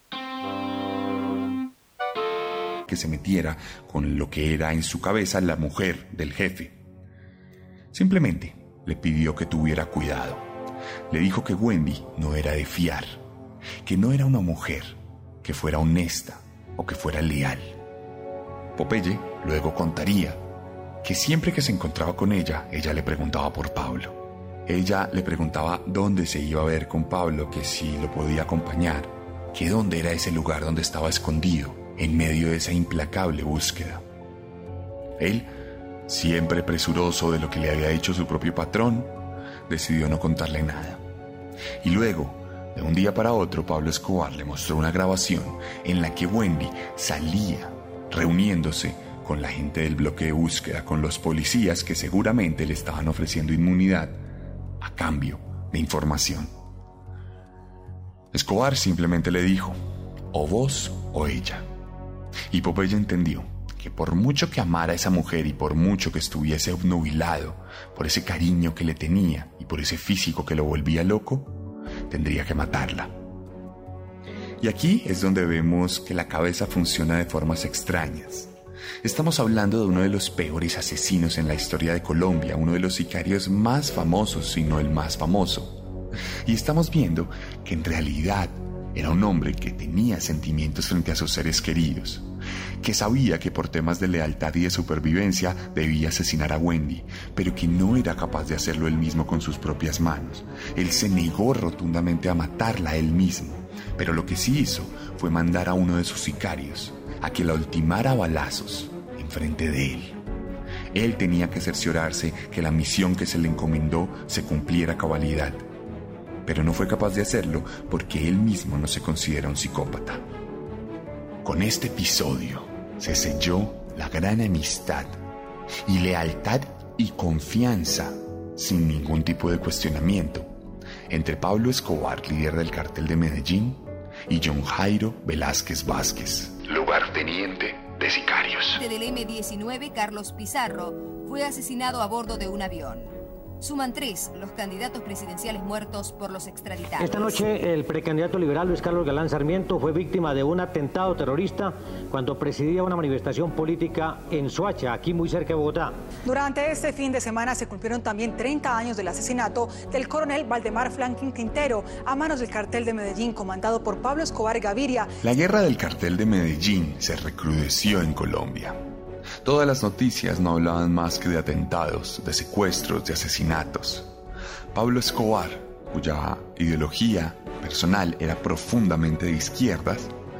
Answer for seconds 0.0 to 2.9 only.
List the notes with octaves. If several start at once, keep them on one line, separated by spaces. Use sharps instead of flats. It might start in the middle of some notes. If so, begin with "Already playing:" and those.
C4
G2
B4 D5 F#5
F4 A4 D#5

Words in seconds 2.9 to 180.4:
que se metiera con lo que era en su cabeza la mujer del jefe. Simplemente le pidió que tuviera cuidado. Le dijo que Wendy no era de fiar, que no era una mujer, que fuera honesta o que fuera leal. Popeye luego contaría que siempre que se encontraba con ella, ella le preguntaba por Pablo. Ella le preguntaba dónde se iba a ver con Pablo, que si lo podía acompañar, que dónde era ese lugar donde estaba escondido en medio de esa implacable búsqueda. Él, siempre presuroso de lo que le había dicho su propio patrón, decidió no contarle nada. Y luego, de un día para otro, Pablo Escobar le mostró una grabación en la que Wendy salía reuniéndose con la gente del bloque de búsqueda, con los policías que seguramente le estaban ofreciendo inmunidad a cambio de información. Escobar simplemente le dijo, o vos o ella. Y Popeye entendió que por mucho que amara a esa mujer y por mucho que estuviese obnubilado por ese cariño que le tenía y por ese físico que lo volvía loco, tendría que matarla. Y aquí es donde vemos que la cabeza funciona de formas extrañas. Estamos hablando de uno de los peores asesinos en la historia de Colombia, uno de los sicarios más famosos, si no el más famoso. Y estamos viendo que en realidad era un hombre que tenía sentimientos frente a sus seres queridos, que sabía que por temas de lealtad y de supervivencia debía asesinar a Wendy, pero que no era capaz de hacerlo él mismo con sus propias manos. Él se negó rotundamente a matarla él mismo, pero lo que sí hizo fue mandar a uno de sus sicarios a que la ultimara a balazos enfrente de él. Él tenía que cerciorarse que la misión que se le encomendó se cumpliera cabalidad pero no fue capaz de hacerlo porque él mismo no se considera un psicópata. Con este episodio se selló la gran amistad y lealtad y confianza sin ningún tipo de cuestionamiento entre Pablo Escobar, líder del cartel de Medellín, y John Jairo Velázquez Vázquez, lugarteniente de sicarios. Del M-19, Carlos Pizarro fue asesinado a bordo de un avión. Suman tres los candidatos presidenciales muertos por los extraditados. Esta noche el precandidato liberal Luis Carlos Galán Sarmiento fue víctima de un atentado terrorista cuando presidía una manifestación política en Soacha, aquí muy cerca de Bogotá. Durante este fin de semana se cumplieron también 30 años del asesinato del coronel Valdemar Franklin Quintero a manos del cartel de Medellín comandado por Pablo Escobar Gaviria. La guerra del cartel de Medellín se recrudeció en Colombia. Todas las noticias no hablaban más que de atentados, de secuestros, de asesinatos. Pablo Escobar, cuya ideología personal era profundamente de izquierdas,